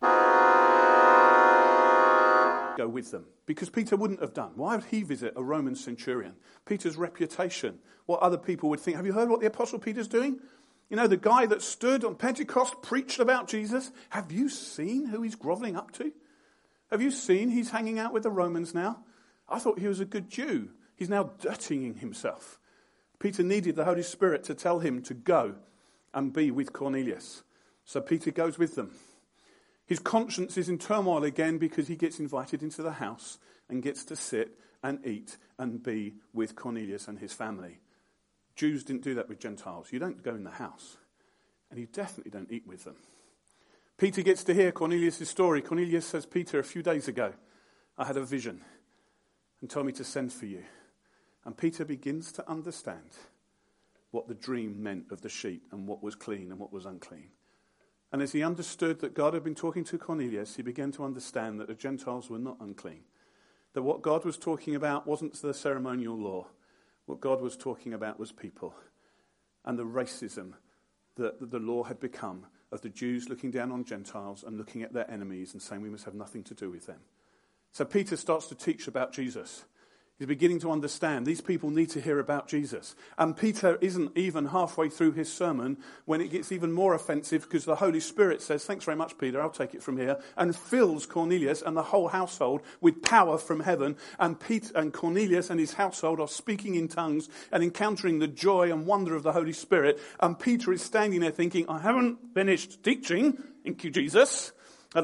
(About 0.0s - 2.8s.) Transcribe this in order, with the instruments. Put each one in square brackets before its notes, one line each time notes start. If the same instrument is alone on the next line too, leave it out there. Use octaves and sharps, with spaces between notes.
[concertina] B3 C4 D#4 F4 F#4 G#4